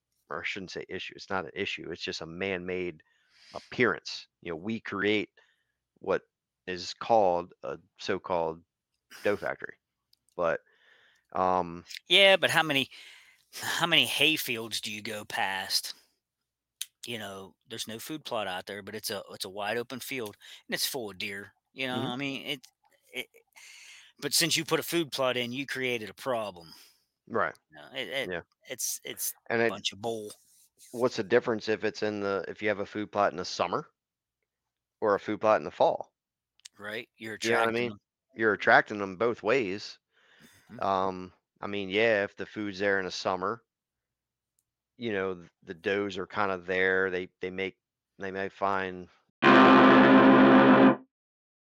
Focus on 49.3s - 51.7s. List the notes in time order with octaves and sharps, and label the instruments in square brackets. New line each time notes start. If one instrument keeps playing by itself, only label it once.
[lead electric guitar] C#2 C3